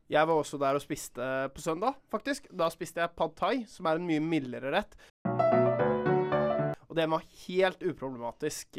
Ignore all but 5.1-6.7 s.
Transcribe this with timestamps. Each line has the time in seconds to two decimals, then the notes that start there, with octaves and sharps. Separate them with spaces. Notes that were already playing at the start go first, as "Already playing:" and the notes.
5.25 B1
5.39 E5
5.52 B2 F#3 E5
5.66 D5
5.79 D2 B4
6.05 D3 F#3 F#4
6.32 D2 D5
6.50 E5
6.59 D3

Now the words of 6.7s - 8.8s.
Og den var helt uproblematisk.